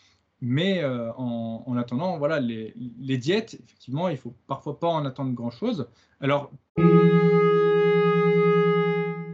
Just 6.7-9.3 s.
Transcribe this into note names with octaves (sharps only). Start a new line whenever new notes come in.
E3 F3 G#4